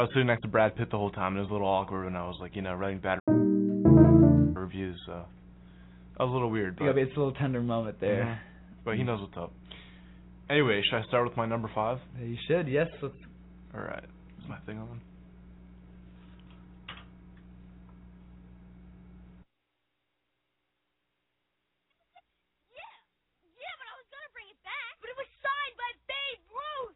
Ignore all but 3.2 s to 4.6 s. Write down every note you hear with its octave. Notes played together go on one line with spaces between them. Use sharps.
A#2 G3 D#4
E2 C#3 E3 A3 E4
D#4
E4
D4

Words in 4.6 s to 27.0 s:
reviews. So that was a little weird. Yeah, But, but it's a little tender moment there. Mhm. but he knows what's up. Anyway, should I start with my number five? You should. Yes. Let's. All right. Is my thing on?